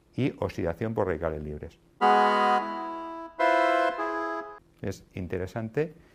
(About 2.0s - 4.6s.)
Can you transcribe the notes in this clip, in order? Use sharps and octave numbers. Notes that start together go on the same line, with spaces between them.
G#3 B3 F#4 G#4 B5 F6
E4
E4 F4 B4 C5 E5 C6
E4 G#4